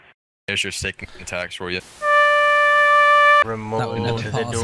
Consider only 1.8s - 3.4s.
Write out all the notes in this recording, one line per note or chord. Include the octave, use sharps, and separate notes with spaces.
D5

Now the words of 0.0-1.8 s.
There's your staking tax for you.